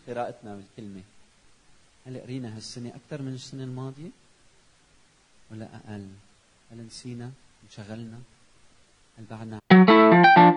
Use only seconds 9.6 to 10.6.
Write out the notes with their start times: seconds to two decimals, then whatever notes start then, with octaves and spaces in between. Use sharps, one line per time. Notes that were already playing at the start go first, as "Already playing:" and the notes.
9.71 F#3
9.88 A3 E4
10.12 F3
10.24 G5
10.36 F3 D4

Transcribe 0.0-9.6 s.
قراءتنا بالكلمة؟ هل قرينا هالسنة أكثر من السنة الماضية؟ ولا أقل. هل نسينا؟ انشغلنا؟ هل بعدنا